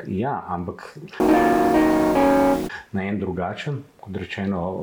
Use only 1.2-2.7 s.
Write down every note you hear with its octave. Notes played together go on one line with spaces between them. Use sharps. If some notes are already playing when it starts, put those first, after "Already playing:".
Already playing: F#2 D#3 F#3 A#3
D#4
F4
D#4
C#4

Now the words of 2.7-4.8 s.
na en drugačen, kot rečeno,